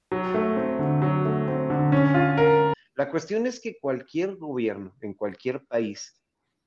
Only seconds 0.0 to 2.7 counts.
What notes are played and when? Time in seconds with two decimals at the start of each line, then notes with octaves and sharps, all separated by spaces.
0.12 F#3
0.34 A3
0.56 C4
0.79 D3
1.02 F#3
1.25 A3
1.48 C4
1.70 D3
1.92 C#4
2.14 F4
2.37 A#4